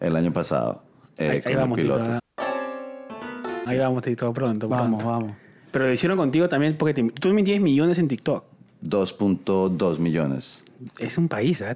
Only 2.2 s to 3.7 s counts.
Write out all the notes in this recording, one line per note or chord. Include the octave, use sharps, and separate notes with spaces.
C4 C#4 G4 C#5 D5 A5
A3
B3 A#4
F4 F#4 A4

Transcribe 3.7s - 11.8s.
sí. Ahí vamos, TikTok pronto. Vamos, pronto. vamos. Pero lo hicieron contigo también porque te- tú también tienes millones en TikTok. 2.2 millones. Es un país, ¿eh?